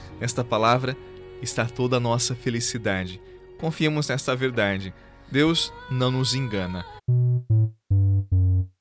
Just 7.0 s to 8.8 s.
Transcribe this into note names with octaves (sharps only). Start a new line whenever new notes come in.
B2
A2
G2
F#2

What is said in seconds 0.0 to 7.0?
Nesta palavra está toda a nossa felicidade. Confiemos nesta verdade. Deus não nos engana.